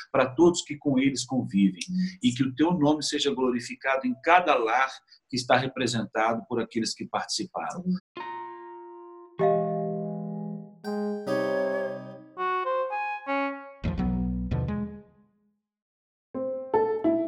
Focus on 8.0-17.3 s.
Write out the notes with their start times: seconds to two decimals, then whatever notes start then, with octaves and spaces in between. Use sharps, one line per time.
8.17 F4 A#5
9.39 E3 G#3 G4 D#5 F5
10.85 G#3 G5
11.27 C3 G3 D#4 G4 C#5
12.38 F#4
12.65 C5
12.91 G#5
13.27 C#4
13.84 A1 D#2 G#2 F3
13.98 B1 F#3 B3
14.51 D#2 B2 D3 F3
14.68 G#3
16.34 C4
16.74 A4
17.04 E4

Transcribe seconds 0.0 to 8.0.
para todos que com eles convivem. E que o teu nome seja glorificado em cada lar que está representado por aqueles que participaram.